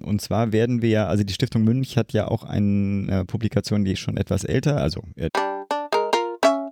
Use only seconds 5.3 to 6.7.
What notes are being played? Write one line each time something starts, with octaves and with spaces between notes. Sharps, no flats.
G3 D4
D4
G#3 A#4
F4 A#4
C#4 E5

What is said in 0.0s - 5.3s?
Und zwar werden wir ja, also die Stiftung Münch hat ja auch eine Publikation, die schon etwas älter, also